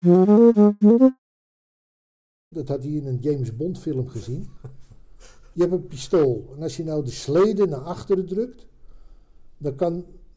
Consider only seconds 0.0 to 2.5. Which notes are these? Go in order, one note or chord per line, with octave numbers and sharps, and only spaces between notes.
F3
F#3
G#3
A#3
G#3
G#3
A#3
C4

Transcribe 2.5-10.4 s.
Dat had hij in een James Bond film gezien. Je hebt een pistool. En als je nou de slede naar achteren drukt, dan kan